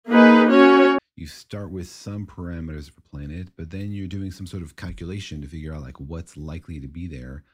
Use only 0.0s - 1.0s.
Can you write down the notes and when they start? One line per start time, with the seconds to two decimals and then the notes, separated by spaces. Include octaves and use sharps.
0.10 A#3 D#4 G#4 B4
0.50 C#4 F#4 C#5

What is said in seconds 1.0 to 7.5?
you start with some parameters of a planet, but then you're doing some sort of calculation to figure out like what's likely to be there.